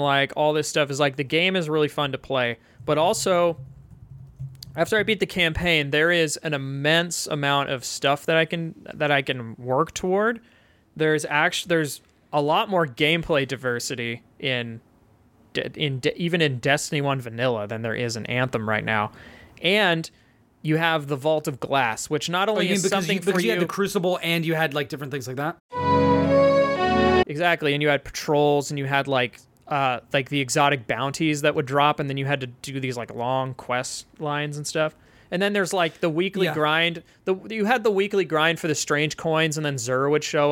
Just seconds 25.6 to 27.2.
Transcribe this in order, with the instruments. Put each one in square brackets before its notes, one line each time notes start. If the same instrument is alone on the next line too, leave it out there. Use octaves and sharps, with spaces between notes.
[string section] F#2 C#3 E3 G#3 B4
C#5
E2 B2 A3 C#4 F#4